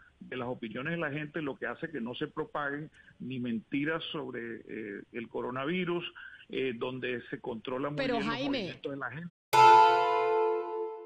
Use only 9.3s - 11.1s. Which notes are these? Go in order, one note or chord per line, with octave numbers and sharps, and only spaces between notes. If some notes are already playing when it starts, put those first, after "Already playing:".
F4 A4 B4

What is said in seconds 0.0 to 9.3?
de las opiniones de la gente, lo que hace que no se propaguen ni mentiras sobre eh, el coronavirus, eh, donde se controla muy pero bien Jaime, los de la gente.